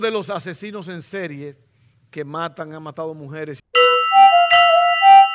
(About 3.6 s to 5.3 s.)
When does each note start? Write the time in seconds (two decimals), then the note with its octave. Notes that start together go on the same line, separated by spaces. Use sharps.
3.75 B4 E6 B6 F7
4.12 G5
4.31 F5
4.51 F5 E6 B6 F7
4.69 E5
4.75 F5
5.01 G5